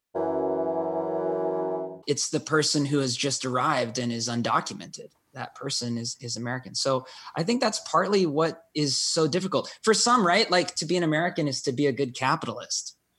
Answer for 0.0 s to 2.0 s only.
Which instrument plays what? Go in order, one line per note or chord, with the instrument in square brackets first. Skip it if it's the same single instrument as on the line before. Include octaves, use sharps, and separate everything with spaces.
[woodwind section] F#2 E3